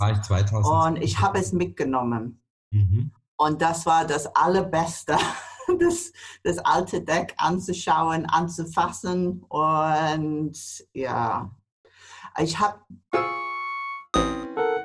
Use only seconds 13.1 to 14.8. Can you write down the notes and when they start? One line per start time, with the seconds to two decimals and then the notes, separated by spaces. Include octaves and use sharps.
13.13 F4 G#4 C#6 E6
14.14 A1 E3 C4 C#4 D#6
14.57 A4 A#4 F#5